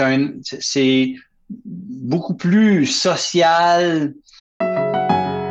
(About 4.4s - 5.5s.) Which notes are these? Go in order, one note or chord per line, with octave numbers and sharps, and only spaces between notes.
F#3 E5
C#3 E5
F#3 F#5
F#2 G#5
C#3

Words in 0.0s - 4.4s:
C'est beaucoup plus social